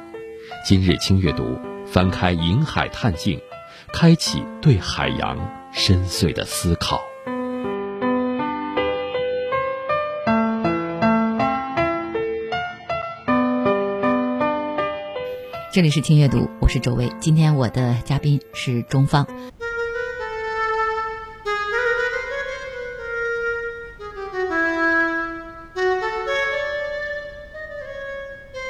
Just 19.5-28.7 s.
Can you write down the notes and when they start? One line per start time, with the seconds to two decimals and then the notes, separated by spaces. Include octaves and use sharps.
19.60 A#4
19.76 A#4
19.93 B4
20.19 A4
21.45 G#4
21.71 A#4
21.78 B4
21.86 A#4
21.96 B4
22.12 C5
22.30 C#5
22.46 C5
22.72 B4
22.97 A#4
23.99 G#4
24.15 G4
24.32 F#4
24.49 E4
25.75 F#4
26.01 A4
26.26 C#5
26.51 D5
27.53 D#5
27.70 D5
27.81 C5
27.86 C#5
28.54 C5